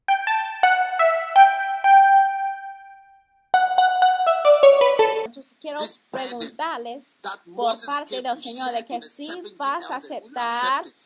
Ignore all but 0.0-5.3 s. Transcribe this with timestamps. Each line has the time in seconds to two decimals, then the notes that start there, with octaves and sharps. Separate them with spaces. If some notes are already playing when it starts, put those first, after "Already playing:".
0.08 G5
0.27 A5
0.63 F#5
0.99 E5
1.36 G5
1.84 G5
3.54 F#5
3.78 F#5
4.02 F#5
4.27 E5
4.45 D5
4.63 C#5
4.81 B4
4.99 A4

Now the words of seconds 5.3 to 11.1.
Entonces quiero preguntarles por parte del Señor de que si vas a aceptar